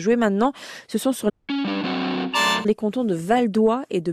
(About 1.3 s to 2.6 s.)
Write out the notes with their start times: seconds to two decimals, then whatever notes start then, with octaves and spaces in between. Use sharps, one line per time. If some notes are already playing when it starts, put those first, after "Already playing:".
1.50 C#4
1.65 G3 D4
1.83 F#3 C4 F#4
2.35 F#2 A3 D5 A5 A#5 C6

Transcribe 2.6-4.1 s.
les cantons de Val d'Oie et de